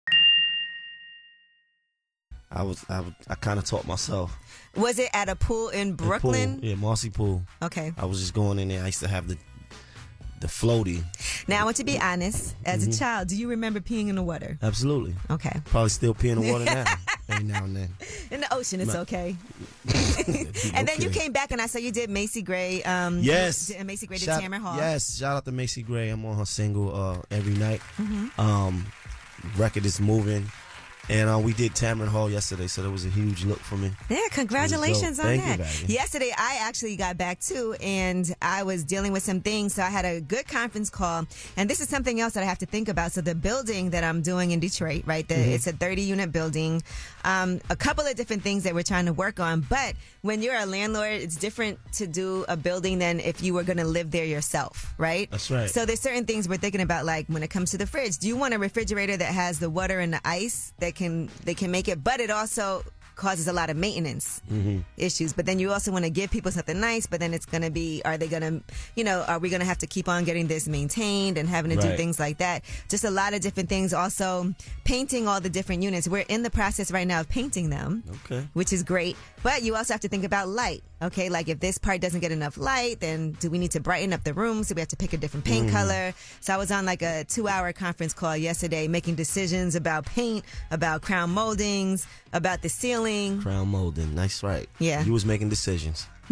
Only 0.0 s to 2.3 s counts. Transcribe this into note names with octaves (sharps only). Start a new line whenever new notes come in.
A#6 F7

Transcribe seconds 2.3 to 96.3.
I was I, I kind of taught myself. Was it at a pool in Brooklyn? Pool. Yeah, Marcy Pool. Okay. I was just going in there. I used to have the the floaty. Now I want to be honest. As a Mhm. child, do you remember peeing in the water? Absolutely. Okay. Probably still peeing in the water now. Every now and then. In the ocean, it's okay. and then you came back and I saw you did Macy Gray. Um, Yes. did Macy Gray did Shout- Tamron Hall. Yes. Shout out to Macy Gray. I'm on her single uh, every night. Mhm. Um, record is moving. And uh, we did Tamron Hall yesterday, so that was a huge look for me. Yeah, congratulations on Thank that. baby. Yesterday, I actually got back too, and I was dealing with some things. So I had a good conference call, and this is something else that I have to think about. So the building that I'm doing in Detroit, right? The, Mhm. It's a 30 unit building. Um, a couple of different things that we're trying to work on, but when you're a landlord, it's different to do a building than if you were going to live there yourself, right? That's right. So there's certain things we're thinking about, like when it comes to the fridge. Do you want a refrigerator that has the water and the ice that can they can make it, but it also causes a lot of maintenance Mm-hmm. issues. But then you also want to give people something nice, but then it's going to be, are they going to, you know, are we going to have to keep on getting this maintained and having to do things like that? Just a lot of different things. Also, painting all the different units. We're in the process right now of painting them Okay. which is great. But you also have to think about light. Okay, like if this part doesn't get enough light, then do we need to brighten up the room? So we have to pick a different paint Mhm. color. So I was on like a two hour conference call yesterday making decisions about paint, about crown moldings, about the ceiling. Crown molding. Nice, right? Yeah. You was making decisions.